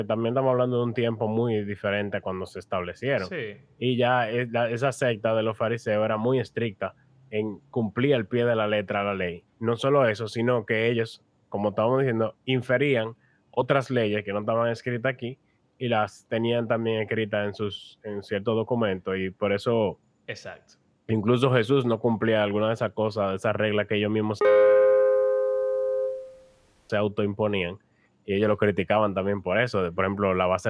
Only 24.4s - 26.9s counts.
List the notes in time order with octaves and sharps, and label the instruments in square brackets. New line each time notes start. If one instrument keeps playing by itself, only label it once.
[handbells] G#4 C5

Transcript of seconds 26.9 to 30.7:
se autoimponían y ellos lo criticaban también por eso, de, por ejemplo, lavarse